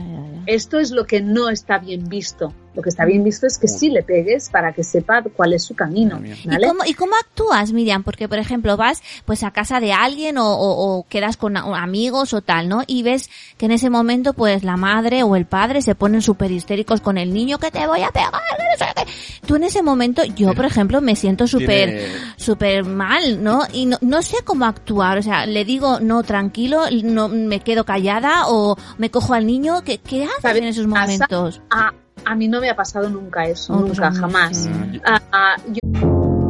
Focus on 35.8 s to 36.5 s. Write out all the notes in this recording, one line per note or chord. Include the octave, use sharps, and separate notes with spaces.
F1
F2 C#3 F3
F1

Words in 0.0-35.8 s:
Esto es lo que no está bien visto Lo que está bien visto es que sí le pegues para que sepa cuál es su camino. ¿Y cómo, ¿Y cómo actúas, Miriam? Porque, por ejemplo, vas pues a casa de alguien o, o- o quedas con amigos o tal, ¿no? Y ves que en ese momento pues la madre o el padre se ponen súper histéricos con el niño que te voy a pegar. Tú en ese momento, yo por ejemplo, me siento súper súper mal, ¿no? Y no, no sé cómo actuar. O sea, le digo, no, tranquilo, no me quedo callada o me cojo al niño. ¿Qué, qué haces ¿Sabes en esos momentos? A, a mí no me ha pasado nunca eso, Oh, nunca, jamás. Ah, yo- Ah, ah,